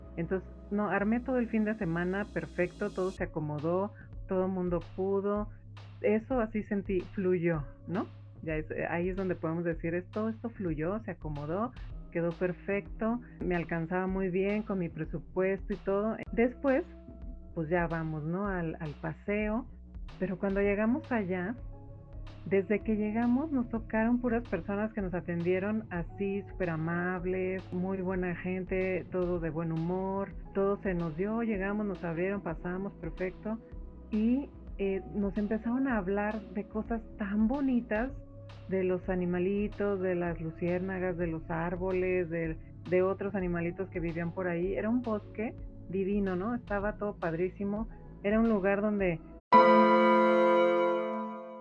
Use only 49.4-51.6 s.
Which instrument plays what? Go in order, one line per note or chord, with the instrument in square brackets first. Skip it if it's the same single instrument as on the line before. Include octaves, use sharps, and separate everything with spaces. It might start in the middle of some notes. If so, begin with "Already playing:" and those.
[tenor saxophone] F3 [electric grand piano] A3 B5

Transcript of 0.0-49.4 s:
Entonces no armé todo el fin de semana perfecto todo se acomodó todo mundo pudo eso así sentí, fluyó, ¿no? Ya eh, ahí es donde podemos decir, esto, esto fluyó, se acomodó, quedó perfecto, me alcanzaba muy bien con mi presupuesto y todo. Después, pues ya vamos, ¿no? Al, al paseo, pero cuando llegamos allá, desde que llegamos nos tocaron puras personas que nos atendieron así, súper amables, muy buena gente, todo de buen humor, todo se nos dio, llegamos, nos abrieron, pasamos, perfecto. Y eh, nos empezaron a hablar de cosas tan bonitas, de los animalitos, de las luciérnagas, de los árboles, de, otros animalitos que vivían por ahí. Era un bosque divino, ¿no? Estaba todo padrísimo. Era un lugar donde